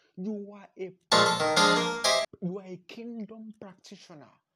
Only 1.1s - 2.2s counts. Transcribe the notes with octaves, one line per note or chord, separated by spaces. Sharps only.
A#2 F3 G#3 F4 A5 C#6
A4
D#3
F3 G#3 D4 F4 G#4 D#5
A#3
G4 C5 D#5 E5 G5 G#5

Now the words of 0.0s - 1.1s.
You are a